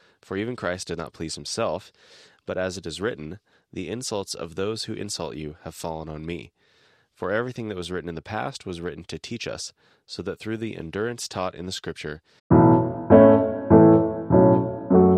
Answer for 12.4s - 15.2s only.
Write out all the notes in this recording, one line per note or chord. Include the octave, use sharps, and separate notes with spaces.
B1 A2 E3 B3
A2 A3 C#4 E4
A2 E3 A3
B1 A2 F#3 C#4
F#2 F#3 A3 F#4